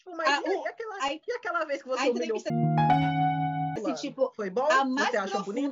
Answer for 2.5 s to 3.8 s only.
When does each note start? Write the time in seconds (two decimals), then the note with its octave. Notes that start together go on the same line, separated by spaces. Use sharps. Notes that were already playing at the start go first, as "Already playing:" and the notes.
Already playing: D#3 A#3 F4 F5
2.63 D#3
2.78 G#5
2.89 C#4 F#5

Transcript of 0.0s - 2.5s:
Tipo, mas Ah, e, aí, o- aquela, aí- e aquela vez que você a entrevista,